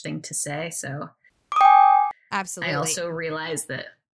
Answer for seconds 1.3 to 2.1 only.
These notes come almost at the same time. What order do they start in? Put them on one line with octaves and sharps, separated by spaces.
D6 D#6 G5 G#5